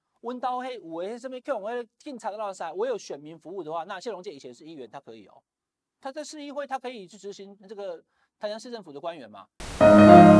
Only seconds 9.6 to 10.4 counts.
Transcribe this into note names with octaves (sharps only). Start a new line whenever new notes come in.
G#2 D#5
D#5
F3 F5
D#5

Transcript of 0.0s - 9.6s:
温刀黑五诶，这边看我警察的老师，我有选民服务的话，那谢龙介以前是议员，他可以哦，他在市议会，他可以去执行这个台南市政府的官员嘛。